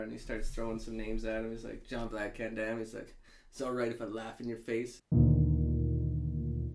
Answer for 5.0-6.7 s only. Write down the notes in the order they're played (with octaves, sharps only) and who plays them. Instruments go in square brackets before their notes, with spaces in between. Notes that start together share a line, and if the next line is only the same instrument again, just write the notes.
[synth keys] D2 A#2 D#3